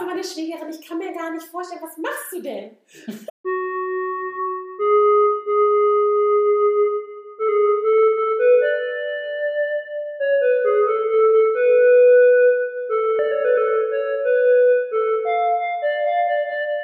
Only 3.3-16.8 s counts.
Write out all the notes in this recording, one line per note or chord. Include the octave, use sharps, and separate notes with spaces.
F#4
G#4
G#4
A4
G#4
A4
A4
B4
D5
C#5
B4
G#4
A4
A4
A4
B4
A4
D5
C#5
B4
A4
C#5
B4
A4
F5
F5
D5
F5
D5
D5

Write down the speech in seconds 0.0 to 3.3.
meine Schwägerin, ich kann mir gar nicht vorstellen, was machst du denn?